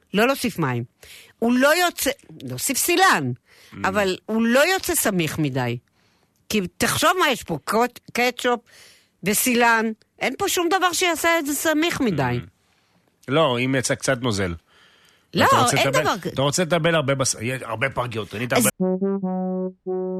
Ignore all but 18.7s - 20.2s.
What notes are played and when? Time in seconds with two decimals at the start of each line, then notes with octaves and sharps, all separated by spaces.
18.80 F#3
19.01 G3
19.22 F#3
19.86 F#3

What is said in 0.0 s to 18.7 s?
לא להוסיף מים. הוא לא יוצא, להוסיף סילן, Mm. אבל הוא לא יוצא סמיך מדי. כי תחשוב מה יש פה, קוט- קטשופ וסילן, אין פה שום דבר שיעשה את זה סמיך מדי. לא, אם יצא קצת נוזל. לא, אין לטבל- דבר כזה. אתה רוצה לטבל הרבה בשר, הרבה פרגיות, קנית הרבה...